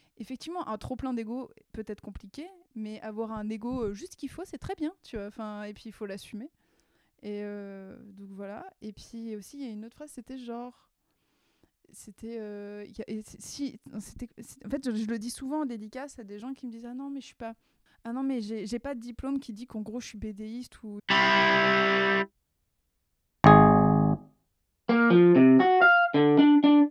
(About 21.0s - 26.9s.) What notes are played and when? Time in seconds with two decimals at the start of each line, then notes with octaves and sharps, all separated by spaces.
21.10 G3 E4
23.44 G#1 G#4
24.89 A#3
25.10 F3
25.36 C3
25.60 F#4
25.82 F5
26.14 D3
26.39 D4
26.64 D4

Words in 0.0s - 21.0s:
effectivement, un trop plein d'ego peut être compliqué, mais avoir un ego euh, juste qu'il faut, c'est très bien, tu vois. Enfin, et puis il faut l'assumer. Et euh, donc voilà. Et puis aussi, il y a une autre phrase, c'était genre. C'était. euh, si, en fait, je, je le dis souvent en dédicace à des gens qui me disent Ah non, mais je suis pas. Ah non, mais j'ai pas de diplôme qui dit qu'en gros je suis BDiste ou